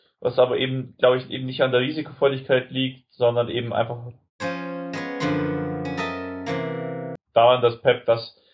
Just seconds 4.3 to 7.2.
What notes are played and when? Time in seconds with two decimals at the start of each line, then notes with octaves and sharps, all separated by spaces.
4.40 F3 C#4 C5 C#5
4.93 G#3 B3 C#5
5.20 F#2 D3 F3 B3 F#5 C6
5.85 C#4
5.97 A4 A#4 D#5 E5 A5
6.46 C3 E3 A#3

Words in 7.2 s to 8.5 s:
daran, dass Pep das